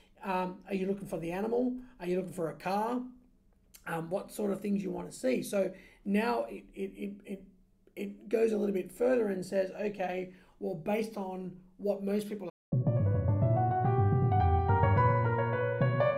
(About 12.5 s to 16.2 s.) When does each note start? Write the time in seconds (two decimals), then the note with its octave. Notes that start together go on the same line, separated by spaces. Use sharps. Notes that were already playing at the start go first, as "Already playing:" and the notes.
12.72 B2 C#5
12.87 A#2 D5
12.96 G2 C#5
13.06 B4
13.14 F#2 C#5
13.28 G2 D4 D5
13.42 A#2 E4 E5
13.56 F#4 F#5
13.70 F#4 F#5
13.84 A#2 G4 G5
13.98 G2
14.12 B2
14.22 A#2
14.31 G2 F#5
14.40 E2 G4 G5
14.68 F#2 A#4 A#5
14.83 G2 C#5 C#6
14.96 A#2 B4 B5
15.24 A#4 A#5
15.38 C#5
15.53 B4
15.81 B2 C#5
16.00 D5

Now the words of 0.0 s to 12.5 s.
um, are you looking for the animal? Are you looking for a car? Um, what sort of things you want to see? So now it, it, it, it it goes a little bit further and says, okay, well, based on what most people